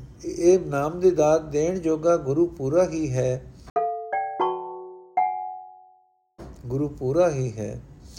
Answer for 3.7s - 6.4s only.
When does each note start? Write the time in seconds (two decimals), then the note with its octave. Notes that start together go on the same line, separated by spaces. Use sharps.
3.76 A4 F5
4.13 D5 G5
4.40 F#4 B4 F#5 A5 B5 C#6
5.17 F#5 G#5